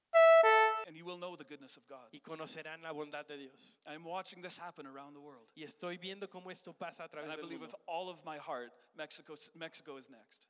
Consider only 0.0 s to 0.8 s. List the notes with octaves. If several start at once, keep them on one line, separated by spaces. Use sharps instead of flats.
E5
A4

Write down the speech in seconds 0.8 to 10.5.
and you will know the goodness of God. Y conocerán la bondad de Dios. I'm watching this happen around the world. Y estoy viendo cómo esto pasa a And I del believe mundo. with all of my heart, Mexico, Mexico is next.